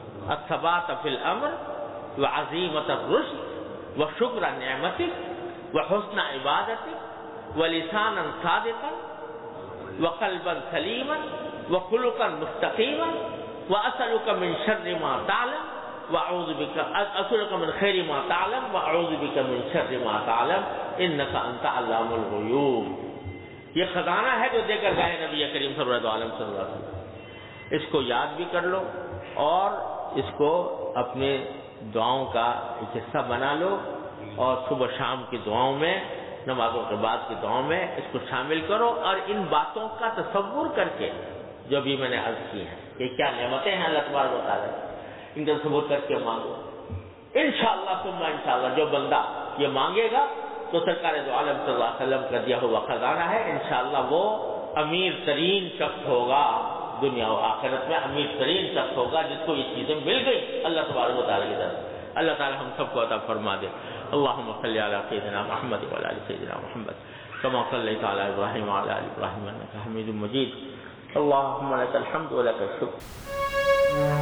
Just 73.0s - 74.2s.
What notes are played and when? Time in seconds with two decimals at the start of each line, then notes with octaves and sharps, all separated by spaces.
73.22 C#5
73.88 D3